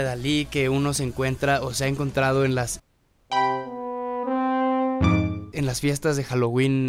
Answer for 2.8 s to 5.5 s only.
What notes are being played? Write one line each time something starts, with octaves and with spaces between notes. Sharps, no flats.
C3 G5 B5
B3
C4
F2 G#2 D6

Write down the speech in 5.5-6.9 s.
en las fiestas de Halloween